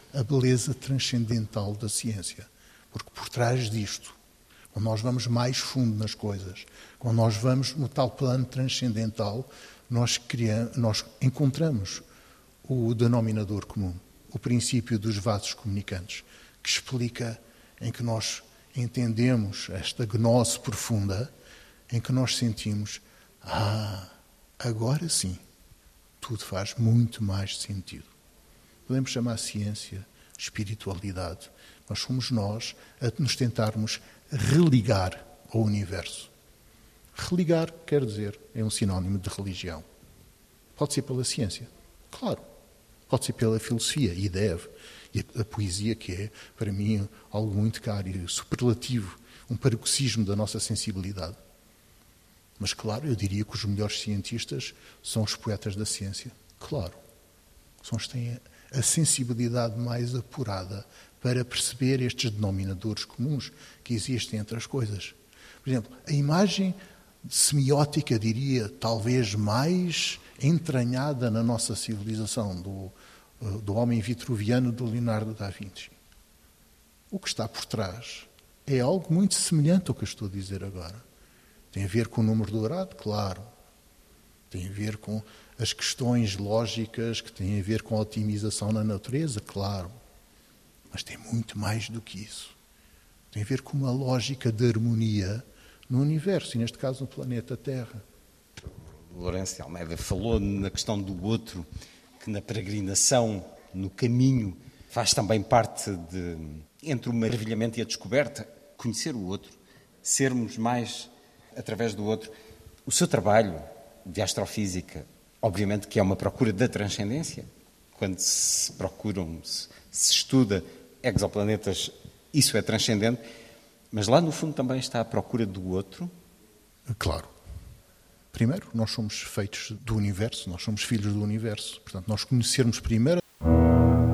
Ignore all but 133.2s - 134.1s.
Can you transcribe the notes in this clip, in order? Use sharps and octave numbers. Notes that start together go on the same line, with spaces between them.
E2 A#2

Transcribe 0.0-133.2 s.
a beleza transcendental da ciência. Porque por trás disto, quando nós vamos mais fundo nas coisas, quando nós vamos no tal plano transcendental, nós, criamos, nós encontramos o denominador comum, o princípio dos vasos comunicantes, que explica em que nós entendemos esta gnose profunda, em que nós sentimos, ah, agora sim, tudo faz muito mais sentido. Podemos chamar ciência, espiritualidade, mas somos nós a nos tentarmos religar ao universo. Religar quer dizer, é um sinónimo de religião. Pode ser pela ciência, claro. Pode ser pela filosofia, e deve. E a, poesia, que é, para mim, algo muito caro e superlativo, um paroxismo da nossa sensibilidade. Mas, claro, eu diria que os melhores cientistas são os poetas da ciência. Claro. São os que têm a sensibilidade mais apurada para perceber estes denominadores comuns que existem entre as coisas. Por exemplo, a imagem semiótica, diria, talvez mais entranhada na nossa civilização do, eh, do homem vitruviano do Leonardo da Vinci. O que está por trás é algo muito semelhante ao que eu estou a dizer agora. Tem a ver com o número dourado, claro. Tem a ver com as questões lógicas que têm a ver com a otimização na natureza, claro. Mas tem muito mais do que isso. Tem a ver com uma lógica de harmonia no universo, e neste caso no planeta Terra. Lourenço Almeida falou na questão do outro, que na peregrinação, no caminho, faz também parte de, entre o maravilhamento e a descoberta, conhecer o outro, sermos mais através do outro. O seu trabalho de astrofísica, obviamente que é uma procura da transcendência, quando se procuram, se, se estuda exoplanetas, isso é transcendente, mas lá no fundo também está a procura do outro. Claro. Primeiro, nós somos feitos do universo, nós somos filhos do universo. Portanto, nós conhecermos primeiro